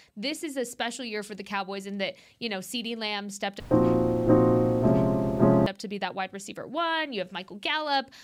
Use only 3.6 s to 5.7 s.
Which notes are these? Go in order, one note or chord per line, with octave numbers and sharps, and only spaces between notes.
A#2 F3 C4 D#4 F#4
A#2 F3 C4 D#4 F#4
C3 F3 G#3 C#4
C3 F3 G#3 C#4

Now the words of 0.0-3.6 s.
This is a special year for the Cowboys in that you know CeeDee Lamb stepped